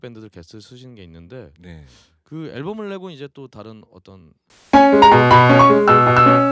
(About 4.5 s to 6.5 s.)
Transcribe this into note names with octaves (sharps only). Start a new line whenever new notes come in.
C#4 G#5
G#3
A#5
B2
B2 B5
C#4
C#6
G#3
B2 E6
B2
E6
C#4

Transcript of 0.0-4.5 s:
밴드들 게스트 쓰시는 게 있는데 네, 그 앨범을 내고 이제 또 다른 어떤